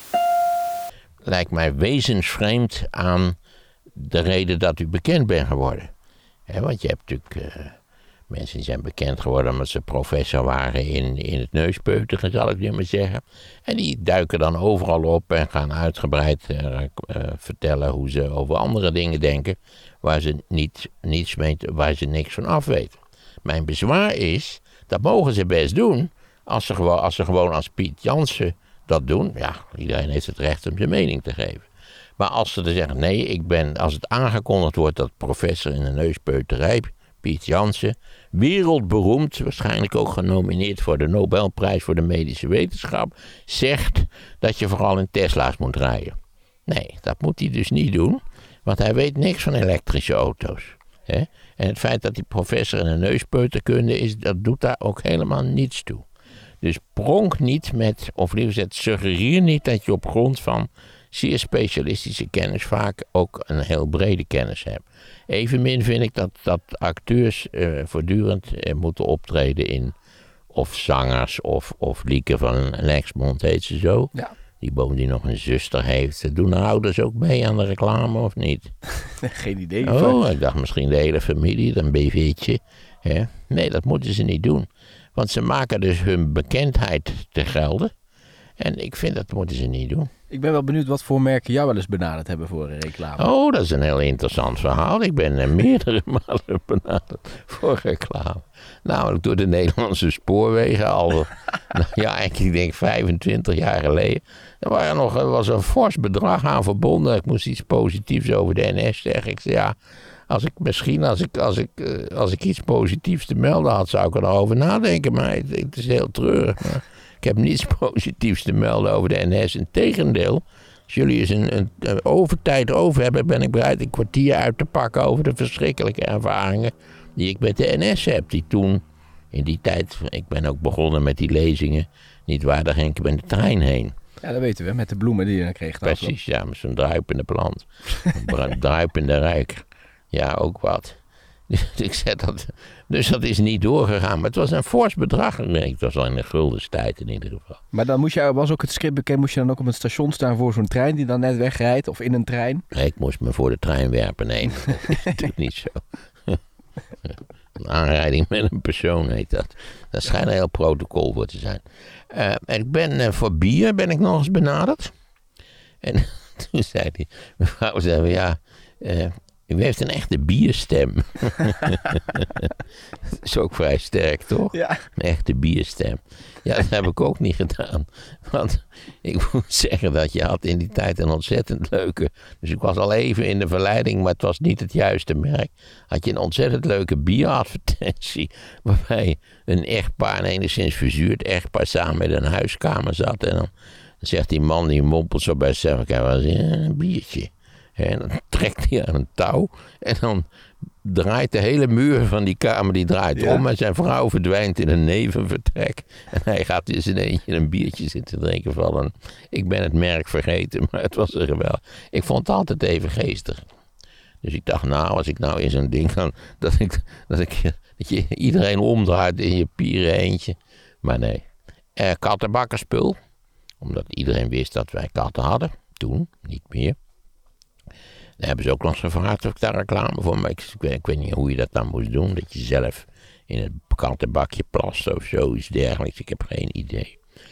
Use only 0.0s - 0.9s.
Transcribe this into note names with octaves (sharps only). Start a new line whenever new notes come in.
F5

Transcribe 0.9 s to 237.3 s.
lijkt mij, wezensvreemd aan de reden dat u bekend bent geworden. Want je hebt natuurlijk eh, mensen zijn bekend geworden omdat ze professor waren in, in het neuspeuteren, zal ik nu maar zeggen. En die duiken dan overal op en gaan uitgebreid eh, eh, vertellen hoe ze over andere dingen denken, waar ze, niet, niets mee, waar ze niks van af weten. Mijn bezwaar is, dat mogen ze best doen, als ze gewoon als, ze gewoon als Piet Jansen dat doen. Ja, iedereen heeft het recht om zijn mening te geven. Maar als ze dan zeggen, nee, ik ben, als het aangekondigd wordt dat professor in de neuspeuterij, Piet Jansen, wereldberoemd, waarschijnlijk ook genomineerd voor de Nobelprijs voor de medische wetenschap, zegt dat je vooral in Tesla's moet rijden. Nee, dat moet hij dus niet doen, want hij weet niks van elektrische auto's. Hè? En het feit dat die professor in de neuspeuterkunde is, dat doet daar ook helemaal niets toe. Dus pronk niet met, of liever gezegd, suggereer niet dat je op grond van zeer specialistische kennis vaak ook een heel brede kennis hebt. Evenmin vind ik dat, dat acteurs eh, voortdurend eh, moeten optreden in, of zangers, of, of Lieke van Lexmond heet ze zo. Ja. Die bovendien nog een zuster heeft. Doen haar ouders ook mee aan de reclame of niet? Geen idee. Oh, ik dacht misschien de hele familie, een BV'tje. Hè? Nee, dat moeten ze niet doen. Want ze maken dus hun bekendheid te gelden. En ik vind dat moeten ze niet doen. Ik ben wel benieuwd wat voor merken jou wel eens benaderd hebben voor een reclame. Oh, dat is een heel interessant verhaal. Ik ben eh, meerdere malen benaderd voor reclame. Namelijk door de Nederlandse spoorwegen al, nou ja, ik denk 25 jaar geleden. Er waren nog, er was een fors bedrag aan verbonden. Ik moest iets positiefs over de NS zeggen. Ik zei ja, als ik misschien, als ik, als ik, eh, als ik iets positiefs te melden had, zou ik er nog over nadenken. Maar het, het is heel treurig. Maar ik heb niets positiefs te melden over de NS. Integendeel, als jullie eens een, een, een overtijd over hebben, ben ik bereid een kwartier uit te pakken over de verschrikkelijke ervaringen die ik met de NS heb. Die toen, in die tijd, ik ben ook begonnen met die lezingen, niet waar, daar ging ik met de trein heen. Ja, dat weten we, met de bloemen die je dan kreeg. Precies, ja, met zo'n druipende plant. Een druipende ruiker. Ja, ook wat. Dus ik zei dat, dus dat is niet doorgegaan. Maar het was een fors bedrag. Nee, Het was al in de guldens tijd in ieder geval. Maar dan moest je, was ook het script bekend, moest je dan ook op het station staan voor zo'n trein die dan net wegrijdt? Of in een trein? Nee, ik moest me voor de trein werpen. Nee, dat is natuurlijk niet zo. Een aanrijding met een persoon heet dat. Dat schijnt een heel protocol voor te zijn. Eh, ik ben eh, voor bier ben ik nog eens benaderd. En toen zei die mevrouw, zei, ja, eh, U heeft een echte bierstem. dat is ook vrij sterk, toch? Ja. Een echte bierstem. Ja, dat heb ik ook niet gedaan. Want ik moet zeggen dat je had in die tijd een ontzettend leuke... Dus ik was al even in de verleiding, maar het was niet het juiste merk. Had je een ontzettend leuke bieradvertentie... waarbij een echtpaar, een enigszins verzuurd echtpaar... samen met een huiskamer zat. En dan zegt die man, die mompelt zo bij zichzelf... Ik heb wel eens een biertje. En dan trekt hij aan een touw. En dan draait de hele muur van die kamer die draait Ja. om. En zijn vrouw verdwijnt in een nevenvertrek. En hij gaat in zijn eentje een biertje zitten drinken van een... Ik ben het merk vergeten, maar het was er geweldig. Ik vond het altijd even geestig. Dus ik dacht, nou, als ik nou in zo'n ding kan... Dat, ik, dat, ik, dat je iedereen omdraait in je pieren eentje. Maar nee. Eh, kattenbakkerspul. Omdat iedereen wist dat wij katten hadden. Toen, niet meer. Daar hebben ze ook nog gevraagd of ik daar reclame voor maak. Ik, weet- ik weet niet hoe je dat dan moest doen. Dat je zelf in het kattenbakje plast of zoiets dergelijks. Ik heb geen idee.